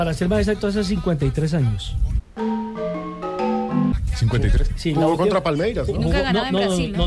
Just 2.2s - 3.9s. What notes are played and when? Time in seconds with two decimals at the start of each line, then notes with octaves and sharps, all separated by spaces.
2.37 A3 A4 A#5
2.75 F3 A4 D#5
2.94 D#4
3.22 F#4 C#5 G#5
3.39 A3 F#4 B4 G5 A5
3.69 D#3 G3 B3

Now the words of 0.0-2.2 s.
Para ser más exacto, hace 53 años.